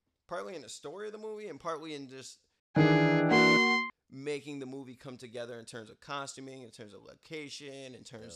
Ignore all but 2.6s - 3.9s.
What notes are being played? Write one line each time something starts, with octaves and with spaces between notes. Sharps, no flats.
D#3 E3 D4 G#4
A#3 F#4 C6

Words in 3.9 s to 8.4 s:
making the movie come together in terms of costuming, in terms of location, in terms